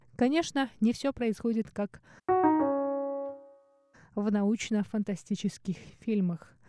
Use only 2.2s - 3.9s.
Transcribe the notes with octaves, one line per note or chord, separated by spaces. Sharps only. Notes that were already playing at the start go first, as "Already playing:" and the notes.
F#4
D#4
C#4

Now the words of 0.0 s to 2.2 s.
Конечно, не все происходит как